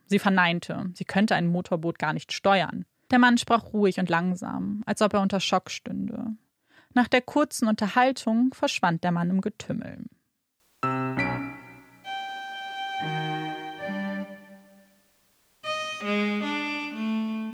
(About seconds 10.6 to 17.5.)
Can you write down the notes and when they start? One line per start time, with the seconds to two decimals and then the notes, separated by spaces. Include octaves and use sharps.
10.83 C3 E6
11.17 B1 C#4 B6 D7
12.05 G5
12.99 D#3 F#4
13.79 G3 D4 D5
15.64 D#5
16.04 G#3
16.44 D4
16.95 A3